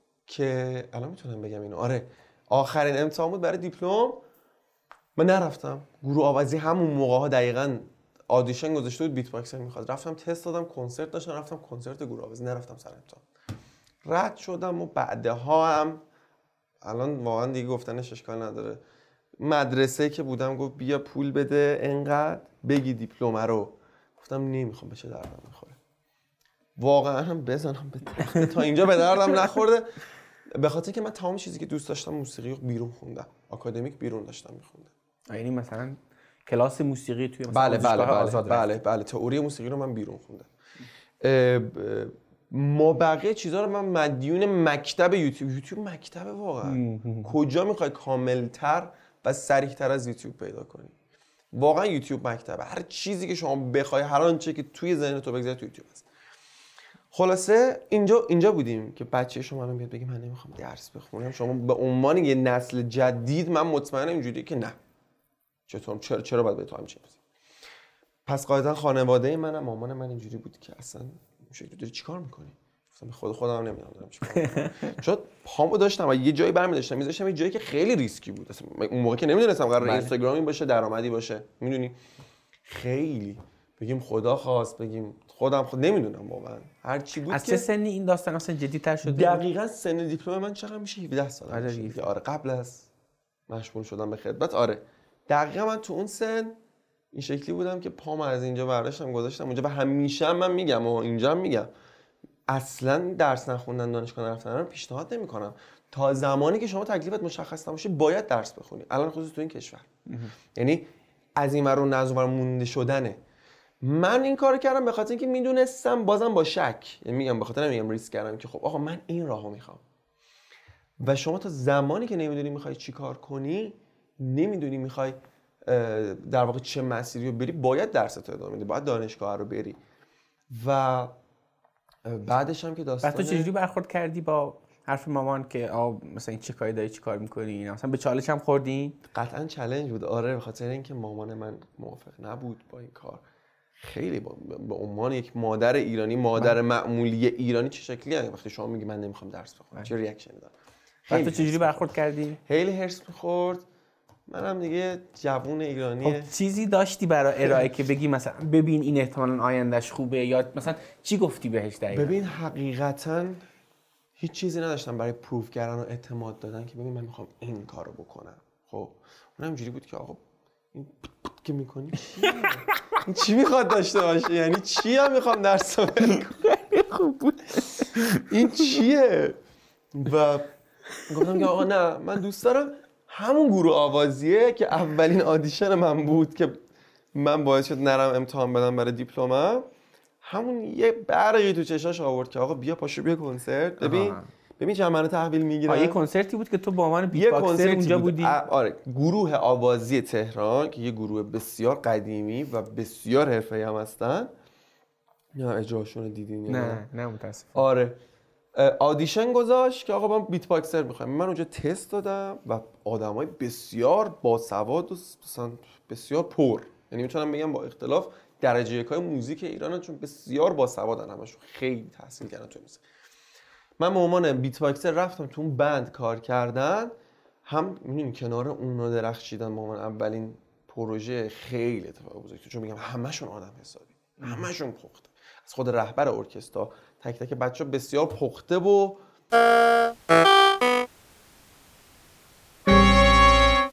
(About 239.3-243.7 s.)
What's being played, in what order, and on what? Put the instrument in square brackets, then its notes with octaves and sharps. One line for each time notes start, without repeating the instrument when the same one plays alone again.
[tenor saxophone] A#3
E3
G4
B3
[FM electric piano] A1 G3 [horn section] C4 C#4 C#5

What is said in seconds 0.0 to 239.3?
که الان می‌تونم بگم اینو. آره. آخرین امتحان بود برای دیپلم. من نرفتم. گروه آوازی همون موقع ها دقیقا آدیشن گذاشته بود بیت باکسر می‌خواد رفتم تست دادم کنسرت داشتم رفتم کنسرت گروه آوازی. نرفتم سر امتحان. رد شدم و بعدها هم الان واقعا دیگه گفتنش اشکال نداره. مدرسه که بودم گفت بیا پول بده انقدر بگی دیپلم رو. گفتم نمی‌خوام به چه دردم می‌خوره. واقعا هم بزنم به تخته تا اینجا به دردم نخورده. به خاطر که من تمام چیزی که دوست داشتم موسیقی رو بیرون خوندم. آکادمیک بیرون داشتم میخوندم. یعنی مثلا کلاس موسیقی توی مثلا بله بله بله آزاد بله رفتی. بله. تئوری موسیقی رو من بیرون خوندم. ما بقیه چیزها رو من مدیون مکتب یوتیوب یوتیوب مکتب واقعا. کجا می‌خوای کاملتر و سریعتر از یوتیوب پیدا کنی؟ واقعا یوتیوب مکتبه. هر چیزی که شما بخوای هر آنچه که توی ذهن تو بگذاره تو یوتیوب هست. خلاصه اینجا اینجا بودیم که بچه شما الان بیاد بگه من نمی‌خوام درس بخونم. شما به عنوان یه نسل جدید من مطمئنم اینجوریه که نه. چطور چرا چرا باید به تو همچین پس قاعدتا خانواده منم مامان من اینجوری بود که اصلا شکلی داری چیکار می‌کنی؟ گفتم خود خودم نمی‌دونم دارم چیکار می‌کنم. چون پامو داشتم و یه جایی برمی داشتم میذاشتم یه جایی که خیلی ریسکی بود. اصلا اون موقع که نمی‌دونستم قرار بله. اینستاگرامی باشه درآمدی باشه می‌دونی؟ خیلی. بگیم خدا خواست بگیم خودم خود نمی‌دونم واقعا. هر چی بود از چه سنی این داستان اصلا جدی‌تر شده؟ دقیقا سن دیپلم من چقدر میشه؟ 17 سال. آره، میشه 17. دیگه. آره قبل از مشغول شدم به خدمت. آره. دقیقا من تو اون سن این شکلی بودم که پام از اینجا برداشتم گذاشتم اونجا. و همیشه هم من میگم و اینجا هم میگم. اصلا درس نخوندن دانشگاه نرفتن رو پیشنهاد نمی‌کنم. تا زمانی که شما تکلیفت مشخص نباشه باید درس بخونی. الان خصوص تو این کشور. یعنی از این ور از اون مونده شدنه. من این کار کردم به خاطر اینکه می‌دونستم بازم با شک. یعنی میگم به خاطر نمیگم ریسک کردم که خب آقا من این راهو می‌خوام. و شما تا زمانی که نمی‌دونی می‌خوای چی کار کنی نمی‌دونی می‌خوای در واقع چه مسیری رو بری باید درس تو ادامه بدی باید دانشگاه رو بری. و بعدش هم که داستان تو چجوری برخورد کردی با حرف مامان که آ مثلا این چه کاری داری چی کار می‌کنی اینا؟ مثلا به چالش هم خوردی؟ قطعا چلنج بود. آره به خاطر اینکه مامان من موافق نبود با این کار. خیلی با- به عنوان یک مادر ایرانی مادر معمولی ایرانی چه شکلی؟ وقتی شما میگی من نمی‌خوام درس بخونم چه ریاکشنی دارم؟ بعد تو چجوری برخورد کردی؟ خیلی هرس می‌خورد. منم دیگه جوون ایرانی. خب چیزی داشتی برای ارائه که بگی مثلا ببین این احتمالا آیندهش خوبه یا مثلا چی گفتی بهش دقیقا؟ ببین حقیقتا هیچ چیزی نداشتم برای پروف کردن و اعتماد دادن که ببین من می‌خوام این کارو بکنم. خب اونم اینجوری بود که آقا این که می‌کنی چیه؟ این چی می‌خواد داشته باشه؟ یعنی چی هم می‌خوام درس خوب بود. این چیه؟ و گفتم که آقا نه من دوست دارم همون گروه آوازیه که اولین آدیشن من بود که من باعث شد نرم امتحان بدم برای دیپلمم همون یه برقی تو چشاش آورد که آقا بیا پاشو بیا کنسرت. ببین. ببین چند منو تحویل می‌گیرن یه کنسرتی بود که تو با عنوان بیت باکسر اونجا بود. بودی. آره گروه آوازی تهران که یه گروه بسیار قدیمی و بسیار حرفه‌ای هم هستن. یا اجراشون دیدین نه نه؟ متاسف آره. آدیشن گذاشت که آقا من بیت باکسر می‌خوایم من اونجا تست دادم و آدمای بسیار باسواد و بسیار پر. یعنی می‌تونم بگم با اختلاف درجه یکای موزیک ایران چون بسیار باسوادن همشون. خیلی تحصیل کردن تو موزیک. من به عنوان بیت باکسر رفتم تو اون بند کار کردن. هم می‌دونی کنار اون رو درخشیدن به عنوان اولین پروژه خیلی اتفاق بزرگ چون میگم همشون آدم حسابی. همشون پخته. از خود رهبر ارکسترا تک تک بچه بسیار پخته و